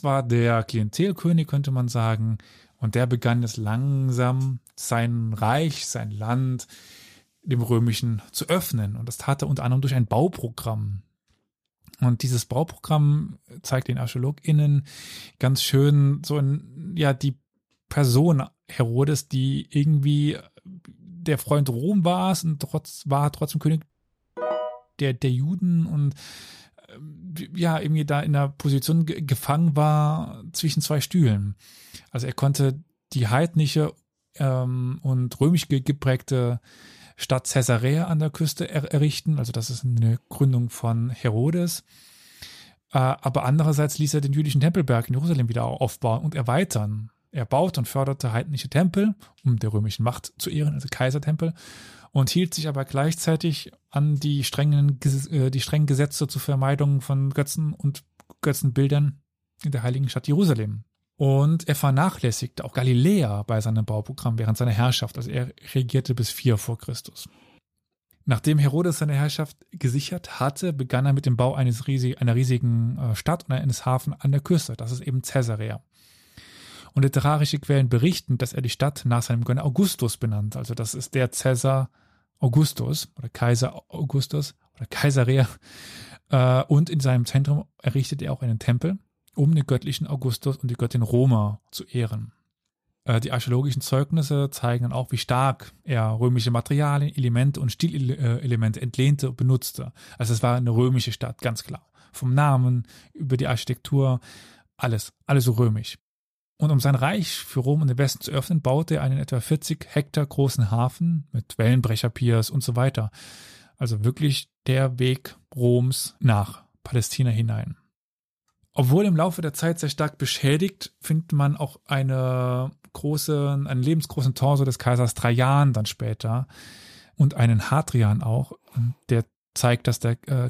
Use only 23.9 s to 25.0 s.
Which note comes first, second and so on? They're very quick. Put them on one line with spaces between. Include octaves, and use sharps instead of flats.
B4 D#5 F#5 B5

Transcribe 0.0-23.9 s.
war der Klientelkönig, könnte man sagen. Und der begann es langsam, sein Reich, sein Land dem Römischen zu öffnen. Und das tat er unter anderem durch ein Bauprogramm. Und dieses Bauprogramm zeigt den ArchäologInnen ganz schön so ein, ja, die Person Herodes, die irgendwie der Freund Rom war und trotz, war trotzdem König